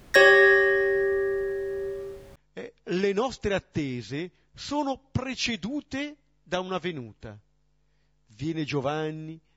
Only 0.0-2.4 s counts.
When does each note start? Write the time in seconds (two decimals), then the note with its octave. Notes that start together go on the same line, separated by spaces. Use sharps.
0.14 G4 C#5 G#6 A#6